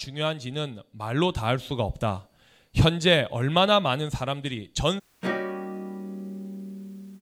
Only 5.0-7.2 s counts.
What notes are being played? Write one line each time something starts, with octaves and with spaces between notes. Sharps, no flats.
G3 A#3 C#4 D#4 F#4 G4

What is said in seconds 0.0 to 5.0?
중요한지는 말로 다할 수가 없다. 현재 얼마나 많은 사람들이 전